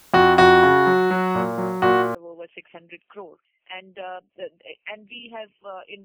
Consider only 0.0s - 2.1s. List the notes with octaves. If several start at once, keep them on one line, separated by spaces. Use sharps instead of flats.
F2 F#4
F2 F#4
C#3
F#3
F#3
A#2
F#3
A#2 F#4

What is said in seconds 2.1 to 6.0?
of over 600 crore. And uh, and we have uh, in